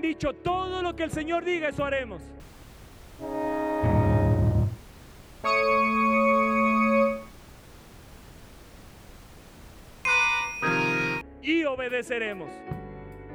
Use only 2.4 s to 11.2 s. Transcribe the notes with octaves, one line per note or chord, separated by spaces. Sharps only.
C#3 C#4 D#4
D1 G2 A#2
A3 C#5 C#6 D#6 C#7 D#7
B4 A#5 C6 D6 F#6 C7 D#7
C3 D#3 F3 A#4 D#6 G6 G#6